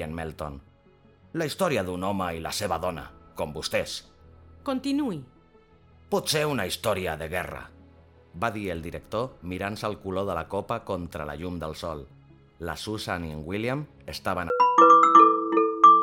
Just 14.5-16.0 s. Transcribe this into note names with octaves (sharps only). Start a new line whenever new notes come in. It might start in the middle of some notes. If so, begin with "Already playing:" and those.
Already playing: B4
B5
E4 B4 D6
D6
E6
E4 A4 D6
E4 A4
D6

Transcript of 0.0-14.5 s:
en Melton. La història d'un home i la seva dona, com vostès. Continuï. Potser una història de guerra, va dir el director mirant-se el color de la copa contra la llum del sol. La Susan i en William estaven